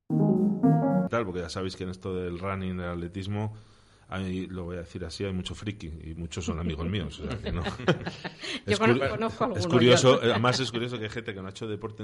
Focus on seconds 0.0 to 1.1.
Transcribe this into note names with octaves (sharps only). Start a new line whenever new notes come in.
D#3 A#3
G#3
F#3
G#3
D#3 A#3
C#4
F#3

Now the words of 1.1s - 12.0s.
tal, porque ya sabéis que en esto del running, del atletismo, hay, lo voy a decir así, hay mucho friki y muchos son amigos míos. O sea, que no. es, conozco es curioso, además es curioso que hay gente que no ha hecho deporte